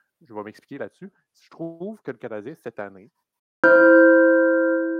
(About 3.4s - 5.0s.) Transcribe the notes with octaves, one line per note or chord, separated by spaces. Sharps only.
E4 C5 F6 G6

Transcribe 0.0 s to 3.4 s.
Je vais m'expliquer là-dessus. Je trouve que le Canadien, cette année,